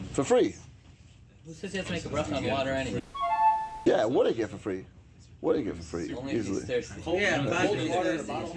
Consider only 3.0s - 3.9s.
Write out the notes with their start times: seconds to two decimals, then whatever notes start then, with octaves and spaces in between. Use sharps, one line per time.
3.14 C#6
3.21 F5
3.29 A5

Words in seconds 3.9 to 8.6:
Yeah, water you get for free. Water you get for free Only if he's thirsty. Hold- Yeah, hold but- the water in a Thirsty, bottle.